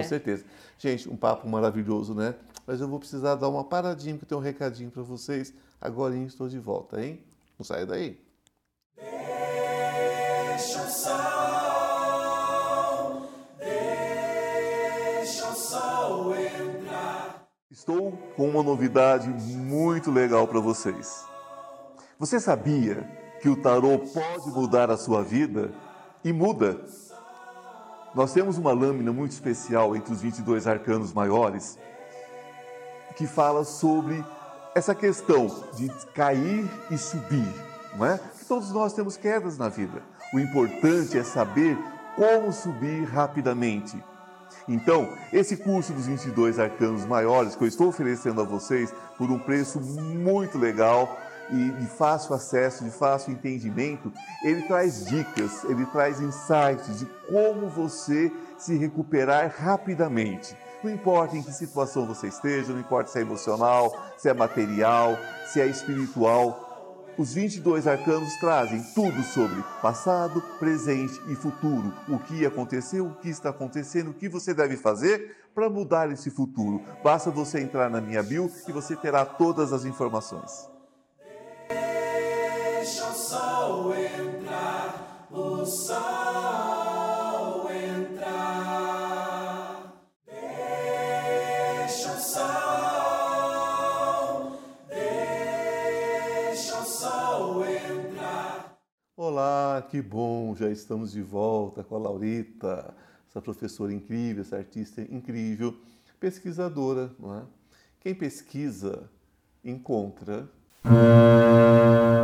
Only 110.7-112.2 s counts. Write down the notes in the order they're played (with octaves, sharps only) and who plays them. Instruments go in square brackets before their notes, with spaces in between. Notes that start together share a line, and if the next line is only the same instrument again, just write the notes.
[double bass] A#2